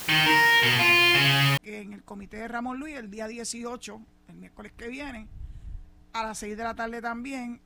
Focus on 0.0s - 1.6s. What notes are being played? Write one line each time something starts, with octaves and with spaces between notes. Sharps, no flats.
D#3
A#4
B2
F4
C#3